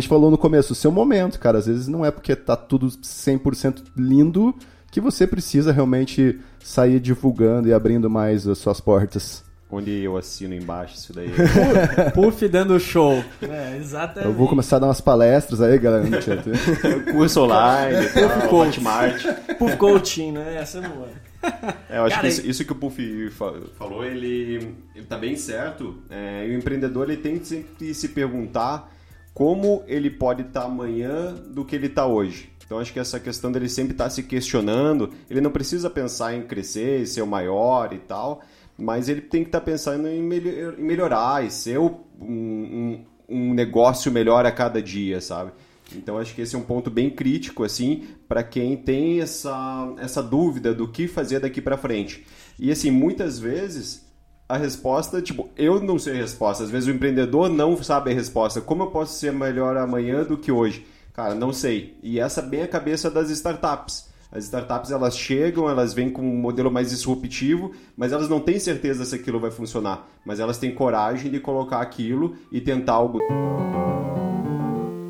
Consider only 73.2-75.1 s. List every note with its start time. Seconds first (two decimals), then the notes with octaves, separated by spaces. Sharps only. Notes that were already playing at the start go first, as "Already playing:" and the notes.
Already playing: A4
73.29 C#3
73.43 F2
73.58 F#3
73.73 F2
73.87 C#3
74.01 F2
74.16 F#3
74.31 D#2
74.44 D3
74.59 D#2
74.75 F3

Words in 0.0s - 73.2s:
a gente falou no começo, o seu momento, cara. Às vezes não é porque tá tudo 100% lindo que você precisa realmente sair divulgando e abrindo mais as suas portas. Onde eu assino embaixo isso daí. Puff dando show. É, exatamente. Eu vou começar a dar umas palestras aí, galera. Curso online, Puff Coach. Puff Coaching, né? Essa é boa. É, eu acho Cara, que isso, isso, que o Puff falou, ele, ele tá bem certo. É, e o empreendedor ele tem que sempre se perguntar como ele pode estar tá amanhã do que ele está hoje. Então acho que essa questão dele sempre estar tá se questionando, ele não precisa pensar em crescer, ser o maior e tal, mas ele tem que estar tá pensando em, melhor, em, melhorar e ser um, um, um, negócio melhor a cada dia, sabe? Então acho que esse é um ponto bem crítico assim para quem tem essa, essa dúvida do que fazer daqui para frente. E assim, muitas vezes a resposta, tipo, eu não sei a resposta, às vezes o empreendedor não sabe a resposta. Como eu posso ser melhor amanhã do que hoje? Cara, não sei. E essa é bem a cabeça das startups. As startups elas chegam, elas vêm com um modelo mais disruptivo, mas elas não têm certeza se aquilo vai funcionar. Mas elas têm coragem de colocar aquilo e tentar algo